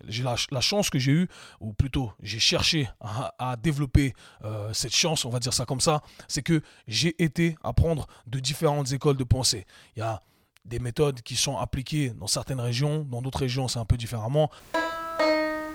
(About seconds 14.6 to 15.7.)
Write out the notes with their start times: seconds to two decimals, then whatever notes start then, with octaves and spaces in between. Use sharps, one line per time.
14.74 E4
15.19 D#4